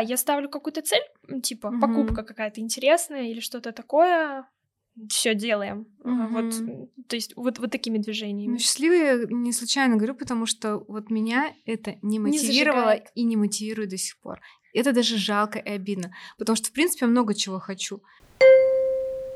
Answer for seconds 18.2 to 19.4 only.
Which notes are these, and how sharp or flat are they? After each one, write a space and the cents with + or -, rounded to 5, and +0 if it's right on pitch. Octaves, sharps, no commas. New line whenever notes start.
C5 +10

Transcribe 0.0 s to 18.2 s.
Я ставлю какую-то цель, типа угу. покупка какая-то интересная или что-то такое. Все делаем. Угу. Вот, то есть вот, вот такими движениями. Ну, счастливый не случайно говорю, потому что вот меня это не мотивировало не и не мотивирует до сих пор. Это даже жалко и обидно, потому что, в принципе, я много чего хочу,